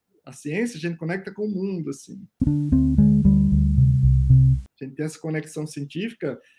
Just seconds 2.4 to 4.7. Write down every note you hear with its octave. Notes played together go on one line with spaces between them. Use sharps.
C4
D3 D4
D2 C4
D3 G#3
D2 G3
D2
C3
C2
C3